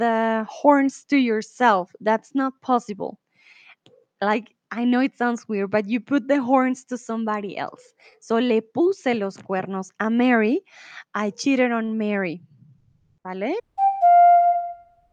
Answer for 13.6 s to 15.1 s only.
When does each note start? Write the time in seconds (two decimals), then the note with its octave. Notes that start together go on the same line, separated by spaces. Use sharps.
13.78 G5
14.01 F5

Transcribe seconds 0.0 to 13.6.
the horns to yourself. That's not possible. Like, I know it sounds weird, but you put the horns to somebody else. So le puse los cuernos a Mary. I cheated on Mary. ¿Vale?